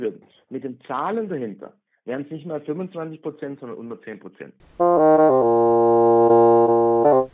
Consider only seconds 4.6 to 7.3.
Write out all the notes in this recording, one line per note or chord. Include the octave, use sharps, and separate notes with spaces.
F3
D#3
D#3
C3
A#2
A#2
A#2
D3
C3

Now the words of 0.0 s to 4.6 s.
würden, mit den Zahlen dahinter, wären es nicht mal 25 Prozent, sondern unter 10 Prozent.